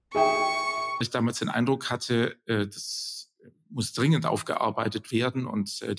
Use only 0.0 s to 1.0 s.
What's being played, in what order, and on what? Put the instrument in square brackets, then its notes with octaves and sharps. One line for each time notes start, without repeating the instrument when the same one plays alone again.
[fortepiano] G#4 E5 G5 [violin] C#6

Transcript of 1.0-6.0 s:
ich damals den Eindruck hatte, äh, das muss dringend aufgearbeitet werden. Und